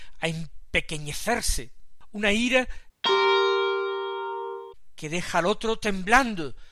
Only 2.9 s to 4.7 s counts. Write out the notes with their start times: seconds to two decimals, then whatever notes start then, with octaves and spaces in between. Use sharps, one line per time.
3.06 G4 A#4 C6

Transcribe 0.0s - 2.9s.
a empequeñecerse, una ira